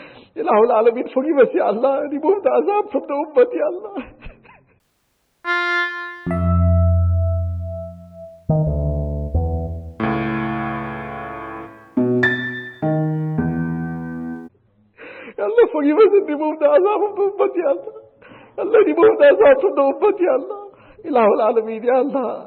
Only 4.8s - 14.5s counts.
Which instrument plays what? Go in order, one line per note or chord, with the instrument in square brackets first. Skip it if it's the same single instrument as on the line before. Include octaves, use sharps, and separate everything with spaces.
[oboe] F4
[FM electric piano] F2 E5
[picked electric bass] D#3
D2
E2
[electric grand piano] C#2 A2
[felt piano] B2
A6
D#3
E2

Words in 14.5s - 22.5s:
Ya Allah, forgive us and remove the azab from the ummah, Ya Allah. Allah, remove the azab from the ummah, Ya Allah. Ilahul Alameen, Ya Allah.